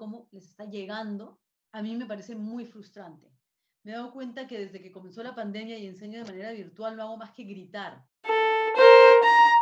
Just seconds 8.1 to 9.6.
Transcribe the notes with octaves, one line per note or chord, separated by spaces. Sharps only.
A4
A#4 C5
A#5